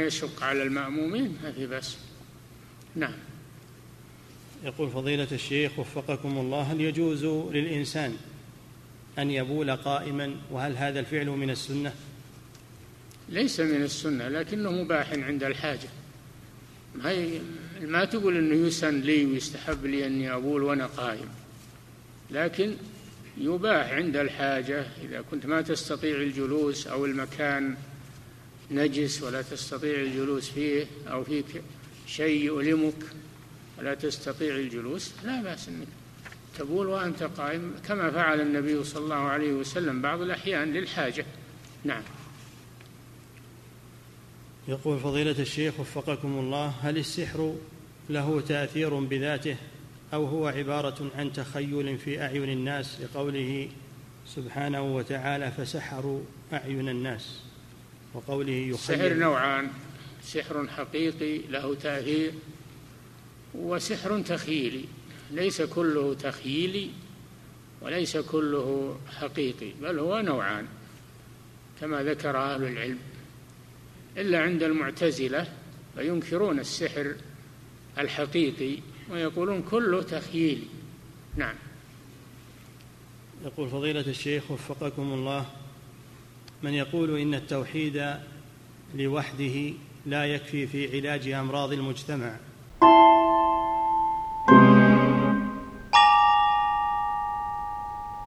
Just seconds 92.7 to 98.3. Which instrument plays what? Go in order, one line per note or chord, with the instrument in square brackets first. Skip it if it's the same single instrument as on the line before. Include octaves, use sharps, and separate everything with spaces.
[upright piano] E4 [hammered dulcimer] A5 C6
[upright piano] C3 B3 [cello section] G#3 C#4 [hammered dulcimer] C5
[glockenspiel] G#5 A#5 D6 A#6 F7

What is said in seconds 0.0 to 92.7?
يشق على المأمومين ما في بس نعم. يقول فضيلة الشيخ وفقكم الله هل يجوز للإنسان أن يبول قائما؟ وهل هذا الفعل من السنة؟ ليس من السنة لكنه مباح عند الحاجة. ما, ما تقول أنه يسن لي ويستحب لي أني أبول وأنا قائم. لكن يباح عند الحاجة إذا كنت ما تستطيع الجلوس أو المكان نجس ولا تستطيع الجلوس فيه أو فيك شيء يؤلمك ولا تستطيع الجلوس لا بأس أنك تبول وأنت قائم كما فعل النبي صلى الله عليه وسلم بعض الأحيان للحاجة. نعم. يقول فضيلة الشيخ وفقكم الله هل السحر له تأثير بذاته أو هو عبارة عن تخيل في أعين الناس لقوله سبحانه وتعالى فسحروا أعين الناس؟ وقوله يخيل السحر نوعان. سحر حقيقي له تأثير وسحر تخيلي. ليس كله تخيلي وليس كله حقيقي بل هو نوعان كما ذكر أهل العلم. إلا عند المعتزلة فينكرون السحر الحقيقي ويقولون كله تخييلي نعم. يقول فضيلة الشيخ وفقكم الله من يقول إن التوحيد لوحده لا يكفي في علاج أمراض المجتمع